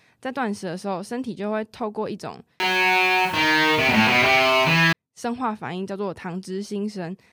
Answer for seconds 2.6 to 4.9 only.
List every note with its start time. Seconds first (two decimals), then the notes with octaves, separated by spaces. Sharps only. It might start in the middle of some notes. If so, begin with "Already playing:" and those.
Already playing: F#3
3.34 D#3
3.78 C3
3.89 B2
3.93 A2
4.08 B2
4.23 C3
4.67 E3